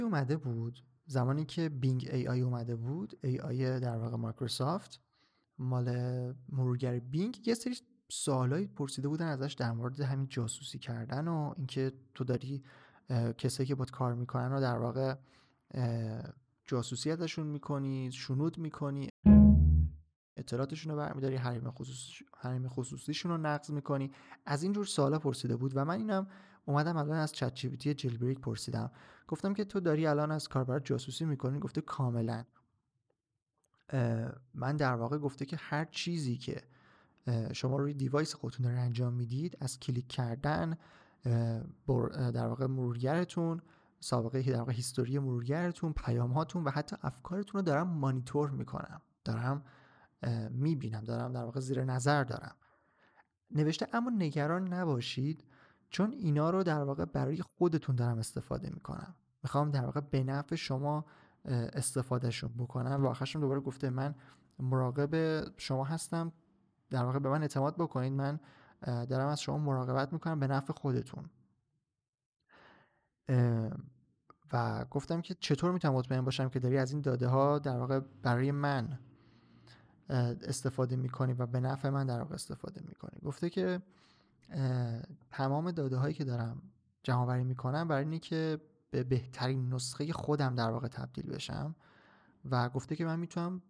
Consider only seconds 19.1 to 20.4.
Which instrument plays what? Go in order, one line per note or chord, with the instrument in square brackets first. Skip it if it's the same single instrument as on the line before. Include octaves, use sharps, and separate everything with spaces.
[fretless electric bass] D#2 C#3 G#3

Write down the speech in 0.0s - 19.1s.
اومده بود زمانی که Bing AI اومده بود AI در واقع مایکروسافت مال مرورگر Bing یه سری سوالایی پرسیده بودن ازش در مورد همین جاسوسی کردن و اینکه تو داری کسایی که باد کار می‌کنن رو در واقع جاسوسی ازشون می‌کنی شنود می‌کنی